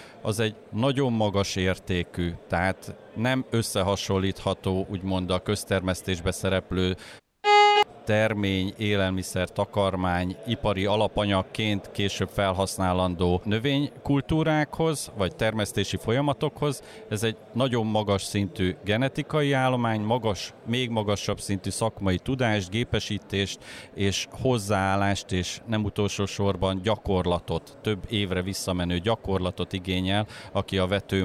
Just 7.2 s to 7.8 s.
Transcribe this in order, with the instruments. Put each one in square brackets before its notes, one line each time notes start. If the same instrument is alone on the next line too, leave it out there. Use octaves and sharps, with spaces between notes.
[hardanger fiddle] G#4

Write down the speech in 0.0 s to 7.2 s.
az egy nagyon magas értékű, tehát nem összehasonlítható úgymond a köztermesztésbe szereplő